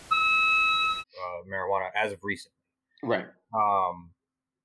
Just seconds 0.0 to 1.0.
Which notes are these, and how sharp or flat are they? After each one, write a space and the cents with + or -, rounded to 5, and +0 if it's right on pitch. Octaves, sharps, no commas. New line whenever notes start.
E6 -35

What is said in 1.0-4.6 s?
uh, marijuana as of recently. right Um,